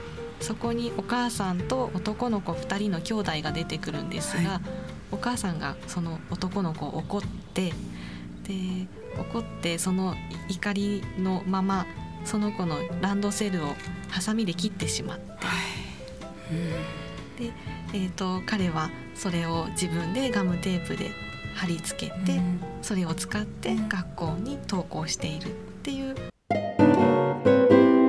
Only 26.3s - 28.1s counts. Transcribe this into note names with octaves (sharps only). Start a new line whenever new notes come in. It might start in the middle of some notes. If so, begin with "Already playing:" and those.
D#5 F5
C#3 B3 D4 D#4
C#3 A#3 F#4
C4 B4 C#5
C4 E4 G4